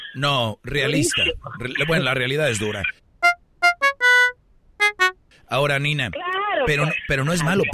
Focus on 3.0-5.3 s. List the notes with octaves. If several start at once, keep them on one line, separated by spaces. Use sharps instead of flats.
F5
F5
C#5
B4
G#4
F#4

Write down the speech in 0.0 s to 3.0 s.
No, realista. Re- Bueno, la realidad es dura.